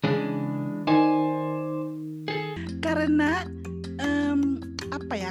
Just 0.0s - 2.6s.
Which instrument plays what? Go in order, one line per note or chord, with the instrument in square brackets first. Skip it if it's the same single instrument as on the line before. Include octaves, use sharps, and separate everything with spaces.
[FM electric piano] C#3 [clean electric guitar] E3 G#3 D4
[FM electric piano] D#3 [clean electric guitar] C5 D5 G#5
[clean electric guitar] G#4 A4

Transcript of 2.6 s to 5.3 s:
Karena em, apa ya?